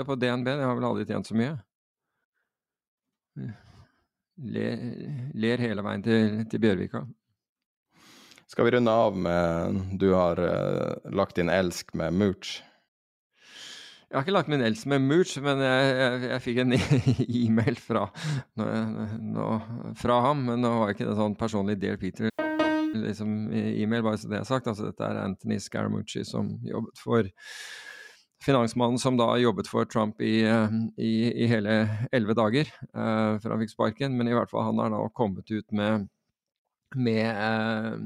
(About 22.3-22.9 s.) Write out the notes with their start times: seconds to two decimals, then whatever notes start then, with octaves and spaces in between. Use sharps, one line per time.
22.39 D#4
22.59 D#4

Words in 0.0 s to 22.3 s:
på DNB, de har vel aldri tjent så mye. Ler, ler hele veien til, til, Bjørvika. Skal vi runde av med Du har uh, lagt inn elsk med Mooch. Jeg har ikke lagt min else med Mooch, men jeg, jeg, jeg fikk en e-mail fra, fra, ham. Men nå var ikke det sånn personlig Dear Peter